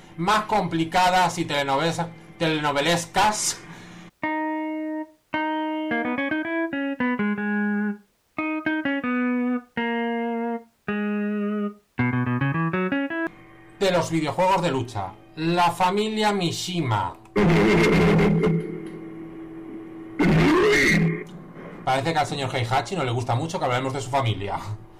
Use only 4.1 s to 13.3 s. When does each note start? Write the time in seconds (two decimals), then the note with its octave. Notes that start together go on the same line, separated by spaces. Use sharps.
4.23 D#4
5.34 D#4
5.91 A#3
6.05 B3
6.18 C#4
6.31 D#4
6.45 E4
6.73 C#4
7.00 B3
7.19 G#3
7.38 G#3
8.38 D#4
8.66 D#4
8.85 C#4
9.04 B3
9.77 A#3
10.88 G#3
11.99 B2
12.13 B2
12.26 B2
12.41 C#3
12.54 E3
12.73 F#3
12.92 C#4
13.10 E4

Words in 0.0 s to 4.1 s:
más complicadas y telenovelescas